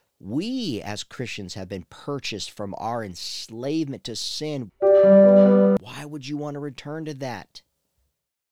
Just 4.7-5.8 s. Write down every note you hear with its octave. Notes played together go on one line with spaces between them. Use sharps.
G4 D5
G3
B3
B3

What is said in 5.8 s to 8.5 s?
Why would you want to return to that?